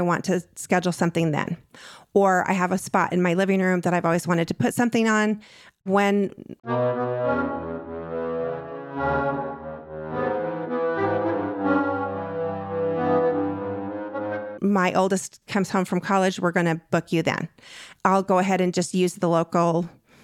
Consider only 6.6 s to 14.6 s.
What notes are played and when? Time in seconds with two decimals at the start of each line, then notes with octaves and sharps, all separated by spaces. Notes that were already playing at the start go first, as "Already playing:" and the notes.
6.66 B2 A#3
6.95 B2 B3
7.23 E2 C#4
7.53 E2
7.81 E2
8.10 E3
8.39 C#3
8.67 C#3
8.96 D#2 C#4
9.24 D#2
9.54 D#2
9.82 D#2
10.10 G#2 B3
10.38 E3
10.67 E3 B3
10.96 G#2 G4
11.24 G2 E4
11.53 G2
11.64 C#4
11.83 G2
12.11 E3
12.40 G2
12.68 E3
12.96 G2 B3
13.25 G2
13.54 G#2
13.83 G#2
14.12 G#2 C#4
14.30 D#4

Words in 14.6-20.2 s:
my oldest comes home from college, we're going to book you then. I'll go ahead and just use the local